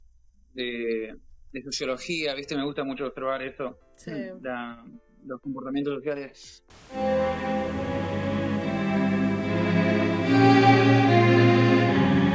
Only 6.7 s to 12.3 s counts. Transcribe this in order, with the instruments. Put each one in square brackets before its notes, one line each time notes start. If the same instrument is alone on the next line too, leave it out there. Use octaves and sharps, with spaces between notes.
[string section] E2 C3 E3 G#3 C4
G1 F2 E3 G#3 C#4
G#1 G#2 G3 C4 E4
G#2 F3 G#3 C4 E4
A#2 G#3 C#4 G4
A#2 G#3 C4 F4
G1 F2 C#3 G3 C#4